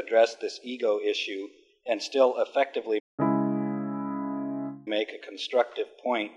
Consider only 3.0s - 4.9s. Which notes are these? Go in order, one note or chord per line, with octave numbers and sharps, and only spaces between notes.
C#3 G#3 E4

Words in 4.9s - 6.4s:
make a constructive point